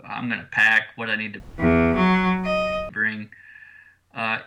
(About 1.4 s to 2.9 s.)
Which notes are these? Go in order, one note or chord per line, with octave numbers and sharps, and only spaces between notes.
E2
F#3
D#5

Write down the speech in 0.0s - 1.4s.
I'm gonna pack, what I need to